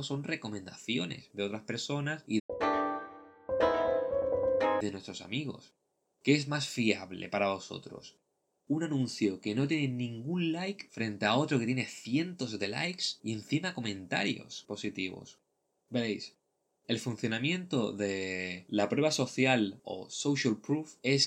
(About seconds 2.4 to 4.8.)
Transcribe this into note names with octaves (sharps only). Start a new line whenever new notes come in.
B4
E3 A3 D4 G4 A#4
C5
D#3 G#3 B3 E4 B4
C5
C#5
C5
B4
C5
G#3 C4 D#4 G#4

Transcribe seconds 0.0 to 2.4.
son recomendaciones de otras personas y